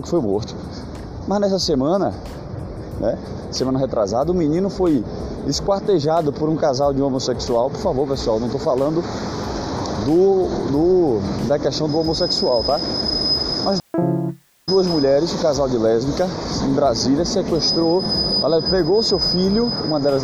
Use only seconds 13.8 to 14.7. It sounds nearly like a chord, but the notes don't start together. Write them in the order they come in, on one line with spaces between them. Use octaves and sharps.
E4 F3 C#3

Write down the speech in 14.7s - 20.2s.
duas mulheres, um casal de lésbica, em Brasília, sequestrou ela pegou seu filho, uma delas